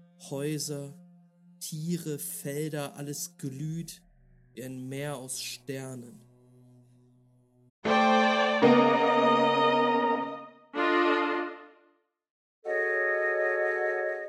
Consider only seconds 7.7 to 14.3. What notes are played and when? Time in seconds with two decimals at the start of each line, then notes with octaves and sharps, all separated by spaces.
7.85 A3 C5 D5 G5
8.62 C#3 A#3 B3 C#4 A#4 D#5 A#5
10.76 D4 F4 A4 D#5
12.65 C#4 F#4 G#4 A4 C#5 D#5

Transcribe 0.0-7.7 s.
Häuser, Tiere, Felder, alles glüht, wie ein Meer aus Sternen.